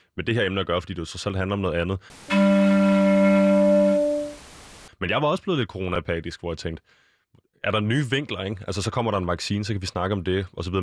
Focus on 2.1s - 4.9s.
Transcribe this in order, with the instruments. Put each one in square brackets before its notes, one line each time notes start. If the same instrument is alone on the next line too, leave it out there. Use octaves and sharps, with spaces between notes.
[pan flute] G3 [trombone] D4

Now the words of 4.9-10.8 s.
Men jeg var også blevet lidt coronapatisk, hvor jeg tænkte, er der nye vinkler, ikke? Altså, så kommer der en vaccine, så kan vi snakke om det, og så videre.